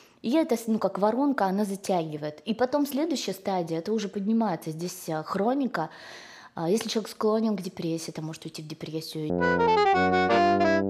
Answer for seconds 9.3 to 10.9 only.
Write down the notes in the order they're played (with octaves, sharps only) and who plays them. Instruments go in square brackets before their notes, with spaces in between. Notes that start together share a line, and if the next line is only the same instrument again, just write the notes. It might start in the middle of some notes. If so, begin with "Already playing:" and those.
Already playing: [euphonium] F2
[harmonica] B4
A#4
A4
G#4
G4
[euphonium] F#2 [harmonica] F#4
[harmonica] F#4
[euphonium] G2 [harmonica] A#3 D4 F4
[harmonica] F4
E4